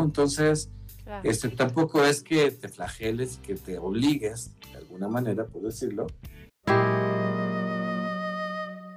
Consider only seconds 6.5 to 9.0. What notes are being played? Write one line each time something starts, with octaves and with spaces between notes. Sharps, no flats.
A#2 F#3 G#3 E4 G4 D#5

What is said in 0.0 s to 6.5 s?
Entonces, este, tampoco es que te flageles, que te obligues, de alguna manera, por decirlo,